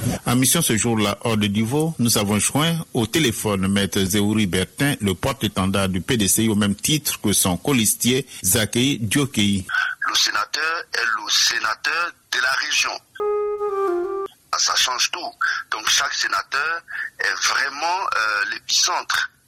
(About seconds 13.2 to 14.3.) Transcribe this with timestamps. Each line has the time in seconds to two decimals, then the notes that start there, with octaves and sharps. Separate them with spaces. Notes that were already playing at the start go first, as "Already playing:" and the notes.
Already playing: G#4
13.59 G#4
13.69 G4
13.88 F4
14.05 G4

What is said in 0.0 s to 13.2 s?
En mission ce jour-là, hors de Divo, nous avons joint au téléphone Maître Zéouri Bertin, le porte-étendard du PDCI au même titre que son colistier Zakei Diokei. Le sénateur est le sénateur de la région.